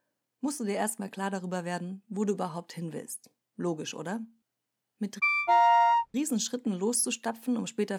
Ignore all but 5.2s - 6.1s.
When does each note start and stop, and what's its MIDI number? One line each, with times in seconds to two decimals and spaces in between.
5.22 5.42 86
5.48 5.91 77
5.48 6.00 82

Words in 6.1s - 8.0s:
Riesenschritten loszustapfen, um später